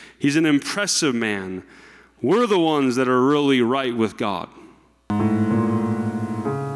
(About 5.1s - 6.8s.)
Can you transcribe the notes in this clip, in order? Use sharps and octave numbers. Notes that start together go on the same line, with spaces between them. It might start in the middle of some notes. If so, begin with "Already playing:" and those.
Already playing: G#2
A2
A#2
C#3